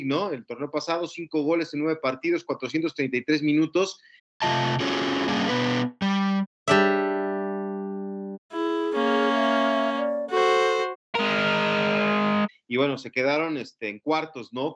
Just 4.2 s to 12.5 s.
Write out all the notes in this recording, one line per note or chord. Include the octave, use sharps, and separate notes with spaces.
C3 A3 A#3 F4 D#5 A5
C#4 F4 F#4 G#4 A4 C#5
G3 A#3 C#4 D4 G#4
B2 B3 D4 B4
G3
G3 D4 E5
E4 G#4
A#3 C#4
E5
D5
F#4 A4 C5
G#3 A#4